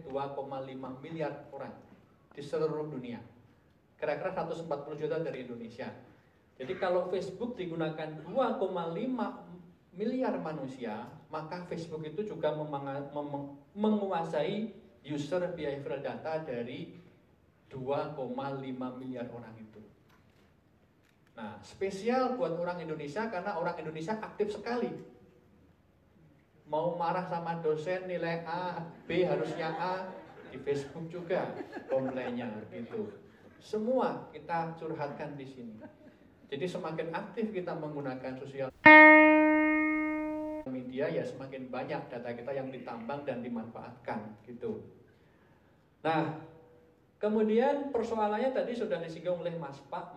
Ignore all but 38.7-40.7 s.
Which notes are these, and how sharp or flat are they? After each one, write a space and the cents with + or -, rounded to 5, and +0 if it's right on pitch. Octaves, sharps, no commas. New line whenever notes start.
D#4 -20